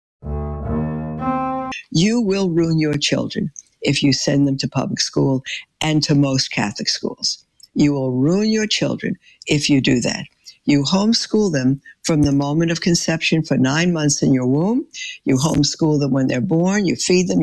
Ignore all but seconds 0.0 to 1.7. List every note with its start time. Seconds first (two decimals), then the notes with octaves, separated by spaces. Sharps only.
0.23 D2
0.64 D#2
1.19 C4